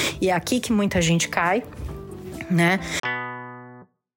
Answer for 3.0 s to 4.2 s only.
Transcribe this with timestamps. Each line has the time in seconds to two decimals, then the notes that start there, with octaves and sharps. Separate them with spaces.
3.03 B2 B3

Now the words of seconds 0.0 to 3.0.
e é aqui que muita gente cai né?